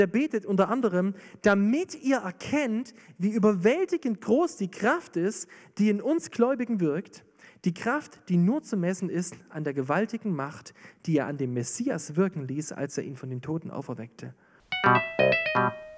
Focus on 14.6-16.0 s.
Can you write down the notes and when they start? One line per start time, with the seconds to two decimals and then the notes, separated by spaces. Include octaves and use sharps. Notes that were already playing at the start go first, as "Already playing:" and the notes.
14.72 F#5
14.84 B2 G3
14.95 E5
15.19 C2 D#5
15.32 E5
15.46 D#5
15.55 B2 G3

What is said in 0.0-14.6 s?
er betet unter anderem, damit ihr erkennt, wie überwältigend groß die Kraft ist, die in uns Gläubigen wirkt. Die Kraft, die nur zu messen ist an der gewaltigen Macht, die er an dem Messias wirken ließ, als er ihn von den Toten auferweckte